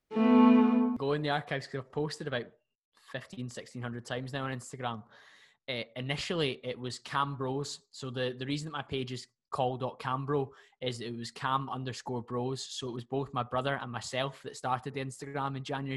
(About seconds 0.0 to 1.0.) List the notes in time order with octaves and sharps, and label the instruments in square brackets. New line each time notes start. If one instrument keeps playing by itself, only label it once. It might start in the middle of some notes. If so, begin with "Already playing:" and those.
[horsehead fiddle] A3 B3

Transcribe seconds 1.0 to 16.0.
go in the archives because I've posted about 15, 1600 times now on Instagram. Uh, initially, it was Cam Bros. So the, the reason that my page is call.cambro is it was cam underscore bros. So it was both my brother and myself that started the Instagram in January